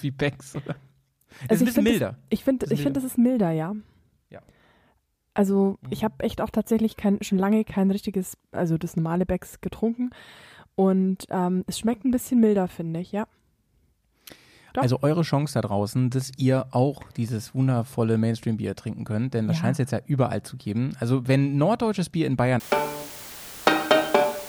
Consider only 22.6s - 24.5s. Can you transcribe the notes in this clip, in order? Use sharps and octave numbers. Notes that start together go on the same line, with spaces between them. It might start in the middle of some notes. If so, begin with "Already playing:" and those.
D3 D4
D#3 D#4
D#3 D#4
D3 D4